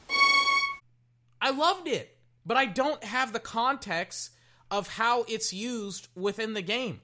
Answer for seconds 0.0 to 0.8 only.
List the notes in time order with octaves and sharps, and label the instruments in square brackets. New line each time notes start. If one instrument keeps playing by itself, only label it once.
[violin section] C#6